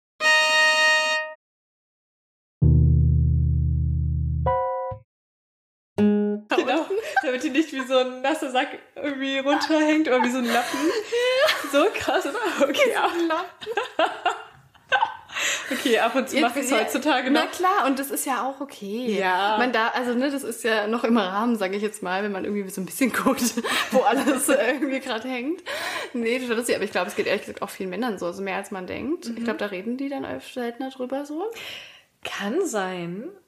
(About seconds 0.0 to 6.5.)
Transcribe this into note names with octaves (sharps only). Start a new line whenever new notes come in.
D#5 A#5
D#2 B2 D#3
C5 F#5 B5
G#3